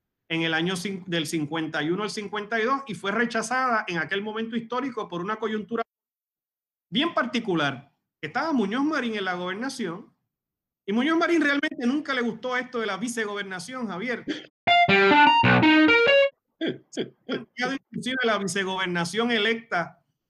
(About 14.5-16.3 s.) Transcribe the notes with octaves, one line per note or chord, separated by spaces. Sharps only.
F5
G3
D4
A#5
B1
D#4
A#4
C#5